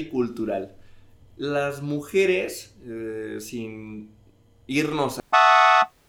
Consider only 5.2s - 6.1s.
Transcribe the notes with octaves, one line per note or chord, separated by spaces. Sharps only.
E5 F#5 A5 C#6 D#6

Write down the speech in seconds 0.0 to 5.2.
y cultural. Las mujeres, eh, sin irnos